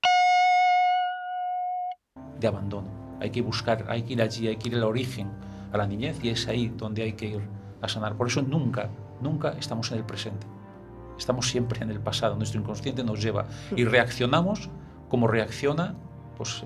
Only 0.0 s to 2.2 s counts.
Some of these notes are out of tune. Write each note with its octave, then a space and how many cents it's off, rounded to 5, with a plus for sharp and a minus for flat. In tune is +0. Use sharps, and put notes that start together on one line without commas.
F#5 -35